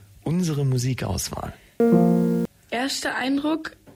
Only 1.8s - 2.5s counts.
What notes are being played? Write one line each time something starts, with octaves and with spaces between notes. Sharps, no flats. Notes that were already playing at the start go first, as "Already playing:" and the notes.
Already playing: A#3
F3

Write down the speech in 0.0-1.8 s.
unsere Musikauswahl?